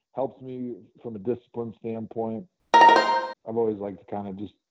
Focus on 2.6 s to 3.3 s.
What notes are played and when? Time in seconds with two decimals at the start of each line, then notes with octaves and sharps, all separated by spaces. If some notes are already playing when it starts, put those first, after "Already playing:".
2.74 A#4
2.81 A#5
2.89 A#4
2.96 C5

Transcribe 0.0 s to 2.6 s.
helps me from a discipline standpoint.